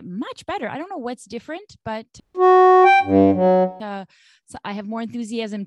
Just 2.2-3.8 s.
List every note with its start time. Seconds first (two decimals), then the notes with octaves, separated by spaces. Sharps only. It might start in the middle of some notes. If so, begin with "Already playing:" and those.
2.37 F#4
2.85 G5
3.03 G2
3.33 F#3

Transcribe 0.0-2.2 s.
much better. I don't know what's different, but